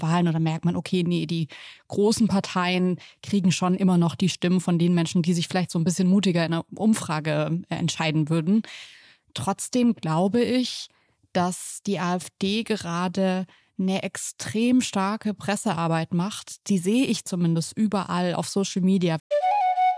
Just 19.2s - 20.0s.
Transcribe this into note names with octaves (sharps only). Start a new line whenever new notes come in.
D5
F#5
G#5
F#5
F#5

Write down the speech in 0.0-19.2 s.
Wahlen und dann merkt man, okay, nee, die großen Parteien kriegen schon immer noch die Stimmen von den Menschen, die sich vielleicht so ein bisschen mutiger in einer Umfrage äh, entscheiden würden. Trotzdem glaube ich, dass die AfD gerade eine extrem starke Pressearbeit macht. Die sehe ich zumindest überall auf Social Media.